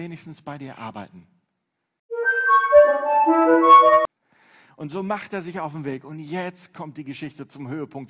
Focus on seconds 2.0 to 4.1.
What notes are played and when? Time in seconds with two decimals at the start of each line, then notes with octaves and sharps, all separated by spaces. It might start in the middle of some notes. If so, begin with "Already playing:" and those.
2.11 A#4
2.25 G6
2.48 C#6
2.71 D5
2.86 C#4
3.04 A5
3.26 E4
3.46 B4
3.61 C#6
3.82 D#5